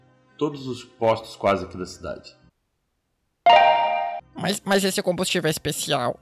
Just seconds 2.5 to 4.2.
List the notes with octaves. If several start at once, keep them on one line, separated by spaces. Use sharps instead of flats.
D#5 F5 G5 A#5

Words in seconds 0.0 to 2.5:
todos os postos quase aqui da cidade.